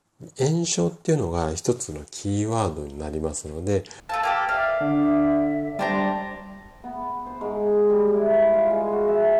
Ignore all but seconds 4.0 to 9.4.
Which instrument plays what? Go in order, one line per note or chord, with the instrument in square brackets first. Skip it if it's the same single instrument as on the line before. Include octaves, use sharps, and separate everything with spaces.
[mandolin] A3 A4 A5 [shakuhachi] F5
[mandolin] A#3 G4 A4 [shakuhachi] B4
[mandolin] D5 F5 [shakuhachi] E5
[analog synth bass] D3
[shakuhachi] E5
[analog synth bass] G3 [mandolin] D4 C5 A#5
[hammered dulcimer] B3
C5
G#2
G3
E4
B4
F4
G#3
F#4
E5
G#4